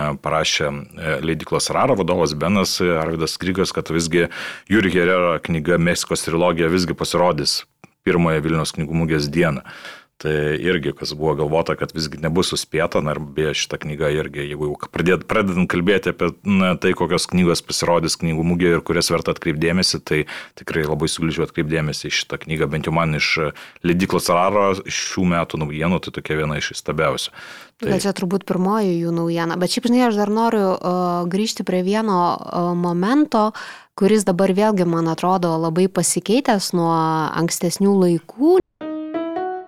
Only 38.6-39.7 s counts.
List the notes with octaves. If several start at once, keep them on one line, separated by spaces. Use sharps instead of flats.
D#4
E4
F#4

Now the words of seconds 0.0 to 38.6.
parašė leidiklos Raro vadovas Benas Arvidas Krygas, kad visgi Juri Herero knyga Meksikos trilogija visgi pasirodys pirmąją Vilnius knygų mugės dieną. Tai irgi, kas buvo galvota, kad visgi nebus suspėta, na ir beje šitą knygą irgi, jeigu jau pradėt, pradedant kalbėti apie na, tai, kokios knygos pasirodys knygų mugėje ir kurias verta atkreipdėmėsi, tai tikrai labai siūlyčiau atkreipdėmėsi į šitą knygą, bent jau man iš Lediklos Raro šių metų naujienų, tai tokia viena iš įstabiausių. Tai... Bet čia turbūt pirmoji jų naujiena. Bet šiaip, žinai, aš dar noriu uh, grįžti prie vieno uh, momento, kuris dabar vėlgi, man atrodo, labai pasikeitęs nuo ankstesnių laikų,